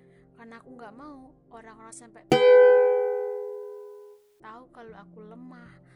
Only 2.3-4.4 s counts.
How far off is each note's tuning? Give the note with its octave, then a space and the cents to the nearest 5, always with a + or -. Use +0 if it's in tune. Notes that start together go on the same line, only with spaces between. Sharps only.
G#4 +0 B4 +20 G5 -25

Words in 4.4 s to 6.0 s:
tahu kalau aku lemah,